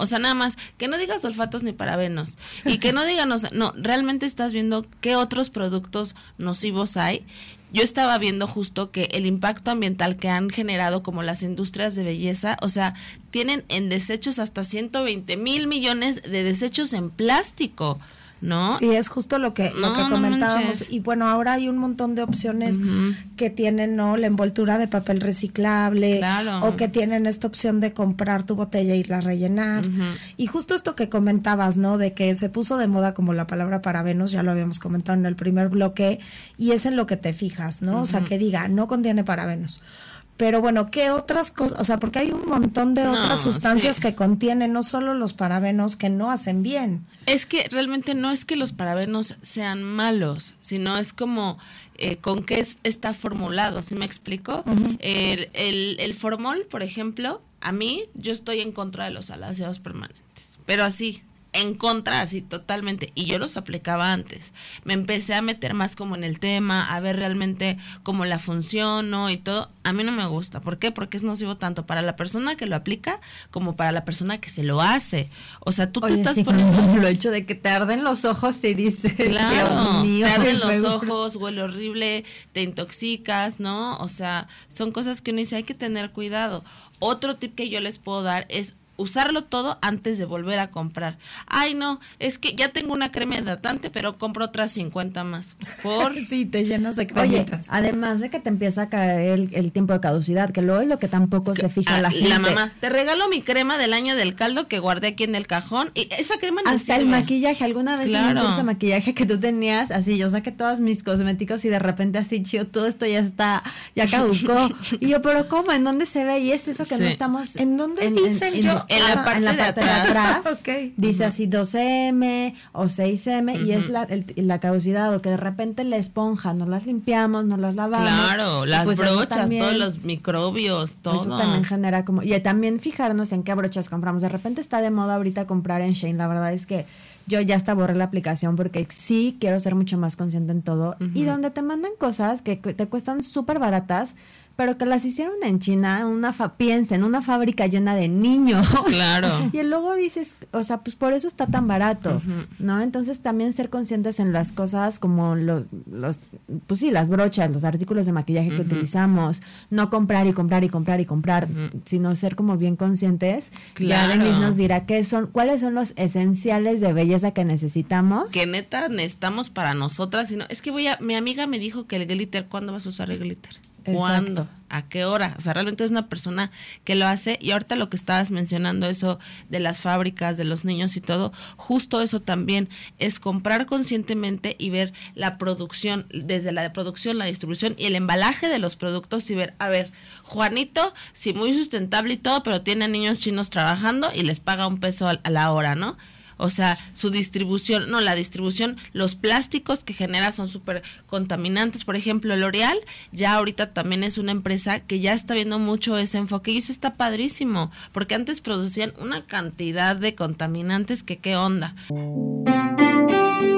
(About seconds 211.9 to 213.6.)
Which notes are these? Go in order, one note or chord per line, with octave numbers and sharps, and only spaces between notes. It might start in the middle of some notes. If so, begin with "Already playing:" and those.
Already playing: D3
A3 C4
B2 C4
A3 C4 D4 E4
F3 G4
A3 C4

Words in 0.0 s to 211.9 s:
O sea, nada más que no digas olfatos ni parabenos y que no digan, no, realmente estás viendo qué otros productos nocivos hay. Yo estaba viendo justo que el impacto ambiental que han generado como las industrias de belleza, o sea, tienen en desechos hasta 120 mil millones de desechos en plástico. ¿No? Sí, es justo lo que, lo que comentábamos. y bueno, ahora hay un montón de opciones que tienen, ¿no? La envoltura de papel reciclable o que tienen esta opción de comprar tu botella e irla a rellenar. Y justo esto que comentabas, ¿no? De que se puso de moda como la palabra parabenos, ya lo habíamos comentado en el primer bloque, y es en lo que te fijas, ¿no? O sea, que diga, no contiene parabenos. Pero bueno, ¿qué otras cosas? O sea, porque hay un montón de otras sustancias que contienen, no solo los parabenos, que no hacen bien. Es que realmente no es que los parabenos sean malos, sino es como eh, con qué está formulado, ¿sí me explico? el, el, el formol, por ejemplo, a mí yo estoy en contra de los alaceados permanentes, pero así, en contra, así totalmente. Y yo los aplicaba antes. Me empecé a meter más como en el tema, a ver realmente cómo la función, ¿no? Y todo. A mí no me gusta. ¿Por qué? Porque es nocivo tanto para la persona que lo aplica como para la persona que se lo hace. O sea, tú te estás poniendo. Lo hecho de que te arden los ojos, te dice. Claro, te arden los ojos, huele horrible, te intoxicas, ¿no? O sea, son cosas que uno dice, hay que tener cuidado. Otro tip que yo les puedo dar es usarlo todo antes de volver a comprar. Ay, no, es que ya tengo una crema hidratante, pero compro otras 50 más. Por sí, te llenas de cremitas. además de que te empieza a caer el, tiempo de caducidad, que luego es lo que tampoco se fija la gente. La mamá, te regalo mi crema del año del caldo que guardé aquí en el cajón y esa crema no Hasta el maquillaje, alguna vez claro. en el maquillaje que tú tenías, así yo saqué todos mis cosméticos y de repente así, chido, todo esto ya está, ya caducó. y yo, pero ¿cómo? ¿En dónde se ve? Y es eso que no estamos... ¿En dónde dicen yo? En la parte, de, atrás, dice así 12M o 6M y es la, la caducidad o que de repente la esponja no las limpiamos, no las lavamos. Claro, las pues brochas, todos los microbios, todo. Eso también genera como... Y también fijarnos en qué brochas compramos. De repente está de moda ahorita comprar en Shane. La verdad es que yo ya hasta borré la aplicación porque sí quiero ser mucho más consciente en todo. Y donde te mandan cosas que te cuestan súper baratas, pero que las hicieron en China, una fa piensen, una fábrica llena de niños. Claro. y luego dices, o sea, pues por eso está tan barato, ¿no? Entonces también ser conscientes en las cosas como los, los pues sí, las brochas, los artículos de maquillaje que utilizamos, no comprar y comprar y comprar y comprar, sino ser como bien conscientes. Ya Claro. Denise nos dirá qué son, cuáles son los esenciales de belleza que necesitamos. Que neta necesitamos para nosotras. Sino, es que voy a. Mi amiga me dijo que el glitter, ¿cuándo vas a usar el glitter? ¿Cuándo? ¿A qué hora? O sea, realmente es una persona que lo hace. Y ahorita lo que estabas mencionando, eso de las fábricas, de los niños y todo, justo eso también es comprar conscientemente y ver la producción, desde la producción, la distribución y el embalaje de los productos y ver, a ver, Juanito, sí, muy sustentable y todo, pero tiene niños chinos trabajando y les paga un peso a la hora, ¿no? O sea, su distribución, no, la distribución, los plásticos que genera son súper contaminantes. Por ejemplo, L'Oreal ya ahorita también es una empresa que ya está viendo mucho ese enfoque y eso está padrísimo, porque antes producían una cantidad de contaminantes que qué onda.